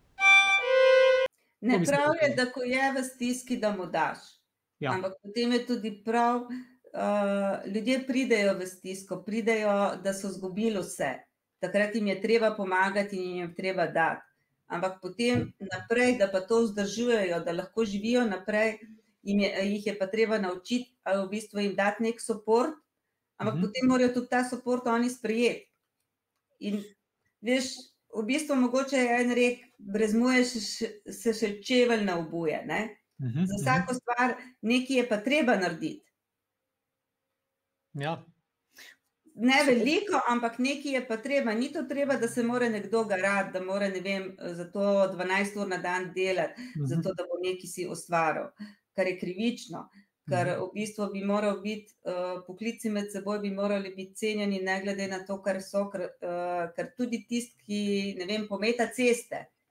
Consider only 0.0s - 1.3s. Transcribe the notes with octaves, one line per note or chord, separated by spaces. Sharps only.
G5 D6
B4 C5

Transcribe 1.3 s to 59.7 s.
Ne, prav je, da ko je v stiski, da mu daš. Ja. Ampak potem je tudi prav, uh, ljudje pridejo v stisko, pridejo, da so izgubili vse. Takrat jim je treba pomagati in jim je treba dati. Ampak potem naprej, da pa to vzdržujejo, da lahko živijo naprej, je, jih je pa treba naučiti, a v bistvu jim dati nek podpor, ampak Mhm. mhm. potem morajo tudi ta podpor oni sprejeti. In veš, v bistvu mogoče je en rek, brez moje se še čevelj ne obuje. Ne? Mhm, Za vsako stvar nekaj je pa treba narediti. Ja, Ne veliko, ampak nekaj je pa treba. Ni to treba, da se mora nekdo garati, da mora vem, za to 12 ur na dan delati, mhm. zato da bo nekaj si ustvaril, kar je krivično. Ker Mhm. v bistvu bi moral biti uh, poklici med seboj, bi morali biti cenjeni, ne glede na to, kar so, ker, uh, ker tudi tisti, ki ne vem, pometa ceste.